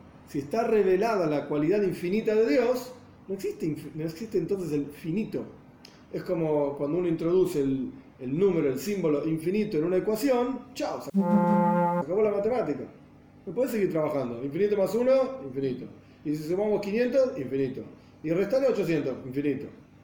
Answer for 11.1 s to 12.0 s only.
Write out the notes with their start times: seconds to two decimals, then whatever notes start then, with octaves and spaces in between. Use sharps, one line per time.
11.14 F3 G3
11.31 G#3
11.47 G#3